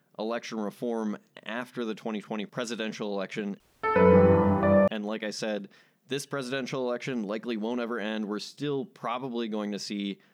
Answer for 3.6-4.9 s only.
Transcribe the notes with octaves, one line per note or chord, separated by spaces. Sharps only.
A4
F#2 B4
E3 G3
G2
E3 G3
D5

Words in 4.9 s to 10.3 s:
And like I said, this presidential election likely won't ever end. We're still probably going to see